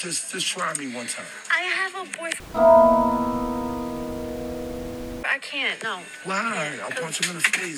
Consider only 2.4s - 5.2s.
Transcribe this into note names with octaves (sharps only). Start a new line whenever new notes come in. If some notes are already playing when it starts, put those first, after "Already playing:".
D#3 A#3 B3 E4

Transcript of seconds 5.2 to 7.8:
I can't. No. Why? I'll punch him in the face.